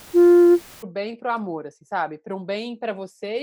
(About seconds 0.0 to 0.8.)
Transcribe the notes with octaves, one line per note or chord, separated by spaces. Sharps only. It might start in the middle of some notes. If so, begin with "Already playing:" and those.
F4